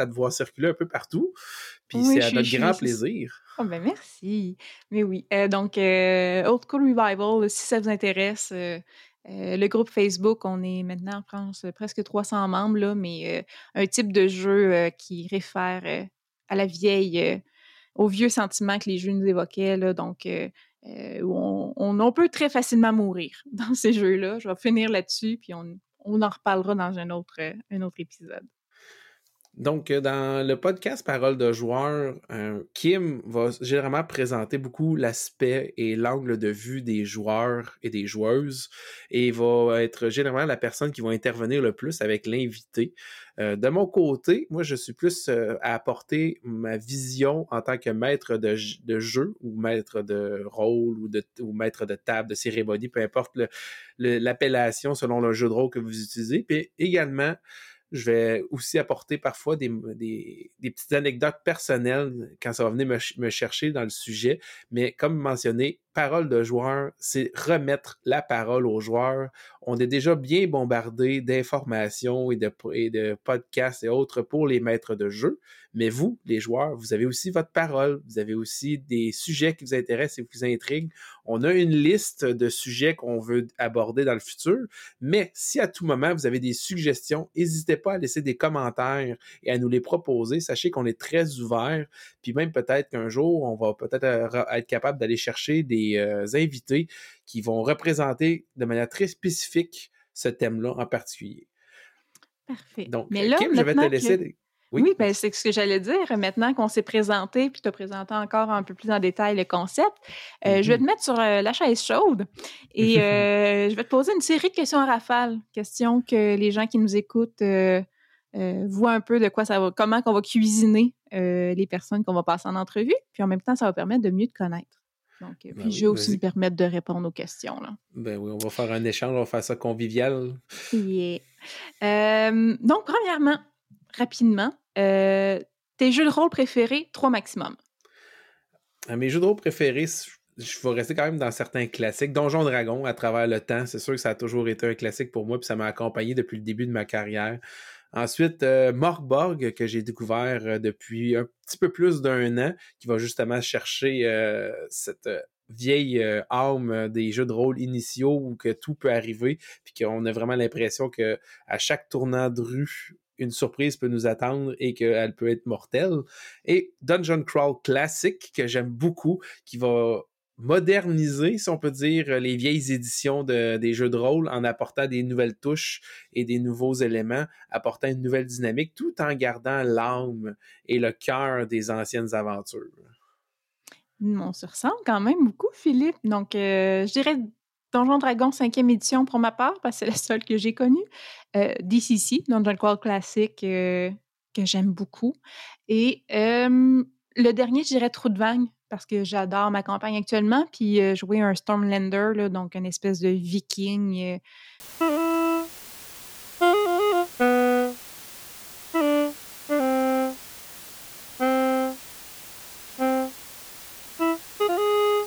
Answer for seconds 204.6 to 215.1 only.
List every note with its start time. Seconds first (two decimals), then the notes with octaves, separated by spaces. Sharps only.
204.81 E4
204.90 D4
204.97 E4
206.42 F4
206.54 G#4
206.66 F4
206.79 G#4
206.93 F4
207.20 B3
208.75 E4
208.81 D4
209.50 D4
209.60 C4
211.21 C4
212.80 C4
214.00 E4
214.41 G#4
214.49 F4
214.58 G#4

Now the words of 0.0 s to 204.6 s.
à te voir circuler un peu partout. Puis c'est à notre grand plaisir. Oh ben merci. Mais oui. Euh, donc, euh, Old School Revival, si ça vous intéresse, euh, le groupe Facebook, on est maintenant en France presque 300 membres, là, mais un type de jeu qui réfère à la vieille, au vieux sentiment que les jeux nous évoquaient, là, donc on, on, on, peut très facilement mourir dans ces jeux-là. Je vais finir là-dessus, puis on, on en reparlera dans un autre, euh, un autre épisode. Donc, euh, dans le podcast Parole de joueur, euh, Kim va généralement présenter beaucoup l'aspect et l'angle de vue des joueurs et des joueuses et va être généralement la personne qui va intervenir le plus avec l'invité. Euh, de mon côté, moi, je suis plus à apporter ma vision en tant que maître de, jeu ou maître de rôle ou, de, ou maître de table, de cérémonie, peu importe l'appellation selon le jeu de rôle que vous utilisez. Puis également, je vais aussi apporter parfois des, petites anecdotes personnelles quand ça va venir me, me, chercher dans le sujet. Mais comme mentionné, parole de joueur, c'est remettre la parole aux joueurs. On est déjà bien bombardé d'informations et de, podcasts et autres pour les maîtres de jeu. Mais vous, les joueurs, vous avez aussi votre parole. Vous avez aussi des sujets qui vous intéressent et vous intriguent. On a une liste de sujets qu'on veut aborder dans le futur. Mais si à tout moment vous avez des suggestions, n'hésitez pas à laisser des commentaires et à nous les proposer. Sachez qu'on est très ouvert. Puis même peut-être qu'un jour, on va peut-être euh, être capable d'aller chercher des euh, invités qui vont représenter de manière très spécifique ce thème-là en particulier. Parfait. Donc, Mais Kim, je vais te laisser. Oui, ben, c'est ce que j'allais dire. Maintenant qu'on s'est présenté, puis tu as présenté encore un peu plus en détail le concept, euh, je vais te mhm. mettre sur euh, la chaise chaude et je vais te poser une série de questions en rafale, questions que les gens qui nous écoutent voient un peu de quoi ça va, comment qu'on va cuisiner les personnes qu'on va passer en entrevue, puis en même temps, ça va permettre de mieux te connaître. Donc, euh, ben puis je vais aussi me permettre de répondre aux questions. Là. Ben oui, on va faire un échange, on va faire ça convivial. Yeah. Euh, donc, premièrement, rapidement, euh, tes jeux de rôle préférés, trois maximum. mes jeux de rôle préférés, je vais rester quand même dans certains classiques. Donjon Dragon, à travers le temps, c'est sûr que ça a toujours été un classique pour moi, puis ça m'a accompagné depuis le début de ma carrière. Ensuite, Morborg, que j'ai découvert depuis un petit peu plus d'un an, qui va justement chercher cette vieille âme des jeux de rôle initiaux où que tout peut arriver, puis qu'on a vraiment l'impression que à chaque tournant de rue, une surprise peut nous attendre et qu'elle peut être mortelle. Et Dungeon Crawl Classic, que j'aime beaucoup, qui va moderniser, si on peut dire, les vieilles éditions de, des jeux de rôle en apportant des nouvelles touches et des nouveaux éléments, apportant une nouvelle dynamique, tout en gardant l'âme et le cœur des anciennes aventures. On se ressemble quand même beaucoup, Philippe. Donc, euh, je dirais Donjon Dragon 5e édition pour ma part, parce que c'est la seule que j'ai connue. Euh, DCC, Dungeon Crawl classique, euh, que j'aime beaucoup. Et euh, le dernier, je dirais Trou de Vague, parce que j'adore ma campagne actuellement. Puis jouer un Stormlander, là, donc une espèce de viking,